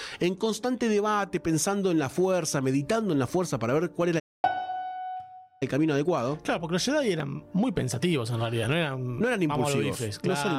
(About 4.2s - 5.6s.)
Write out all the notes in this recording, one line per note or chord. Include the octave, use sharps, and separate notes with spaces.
F#5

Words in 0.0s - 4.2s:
en constante debate, pensando en la fuerza, meditando en la fuerza para ver cuál era